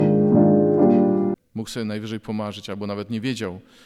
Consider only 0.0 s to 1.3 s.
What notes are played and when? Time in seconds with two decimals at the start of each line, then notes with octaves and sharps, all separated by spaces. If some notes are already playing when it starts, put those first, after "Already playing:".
Already playing: G#2 D#3 G#3 D4 F4
0.32 G#2 D#3 G#3 D4 F4
0.78 A#2 G3 D4 F4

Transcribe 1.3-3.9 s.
mógł sobie najwyżej pomarzyć, albo nawet nie wiedział,